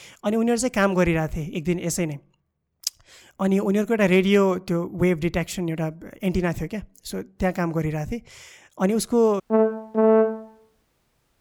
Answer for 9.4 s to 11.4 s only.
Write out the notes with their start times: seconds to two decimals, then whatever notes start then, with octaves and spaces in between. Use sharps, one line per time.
9.51 A3
9.95 A3